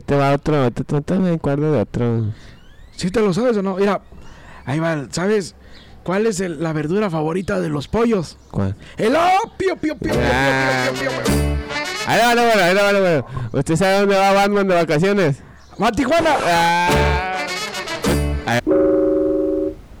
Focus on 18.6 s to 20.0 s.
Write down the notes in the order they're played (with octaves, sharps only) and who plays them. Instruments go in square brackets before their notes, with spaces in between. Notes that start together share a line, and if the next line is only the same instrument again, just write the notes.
[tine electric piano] D#4 F#4 G4 C#5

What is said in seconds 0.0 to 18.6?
este va otro, este, me acuerdo de otro. ¿Si te lo sabes o no? Mira, ahí va, ¿sabes? Cuál es el- la verdura favorita de los pollos? ¿Cuál? El opio, pio, pio, pio, Ah. pio, pio, pio, pio. Ahí va, bueno, ahí va, bueno. ¿Usted sabe dónde va Batman de vacaciones? ¡Va a Tijuana! Ah. Ahí